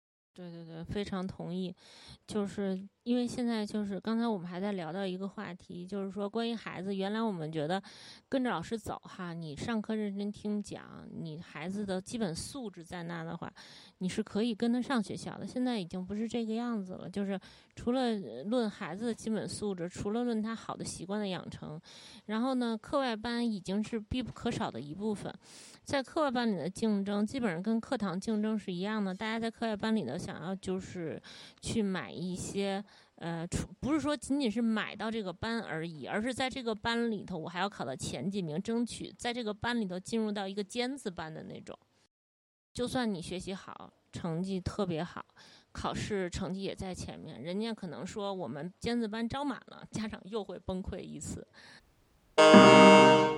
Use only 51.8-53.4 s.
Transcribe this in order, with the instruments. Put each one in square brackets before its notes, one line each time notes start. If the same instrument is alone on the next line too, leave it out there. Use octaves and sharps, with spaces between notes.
[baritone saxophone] D#3 [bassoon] G#3
[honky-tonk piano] C2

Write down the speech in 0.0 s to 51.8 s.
对对对，非常同意，就是。因为现在就是刚才我们还在聊到一个话题，就是说关于孩子，原来我们觉得跟着老师走哈，你上课认真听讲，你孩子的基本素质在那的话，你是可以跟他上学校的。现在已经不是这个样子了，就是除了论孩子的基本素质，除了论他好的习惯的养成，然后呢，课外班已经是必不可少的一部分。在课外班里的竞争，基本上跟课堂竞争是一样的。大家在课外班里头想要就是去买一些。呃，不是说仅仅是买到这个班而已，而是在这个班里头，我还要考到前几名，争取在这个班里头进入到一个尖子班的那种。就算你学习好，成绩特别好，考试成绩也在前面，人家可能说我们尖子班招满了，家长又会崩溃一次，